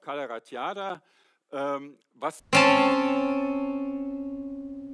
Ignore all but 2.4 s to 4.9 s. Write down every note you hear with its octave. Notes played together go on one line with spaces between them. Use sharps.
C4 C#4 A5